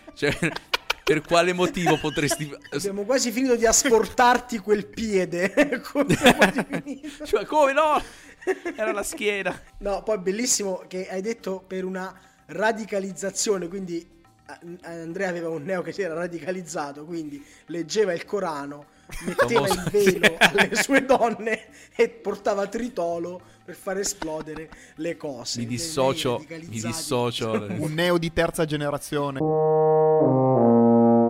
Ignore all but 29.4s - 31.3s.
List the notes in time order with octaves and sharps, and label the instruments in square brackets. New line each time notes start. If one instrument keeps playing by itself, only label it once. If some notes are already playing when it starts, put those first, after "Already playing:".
Already playing: [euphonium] D#3
C3
A#2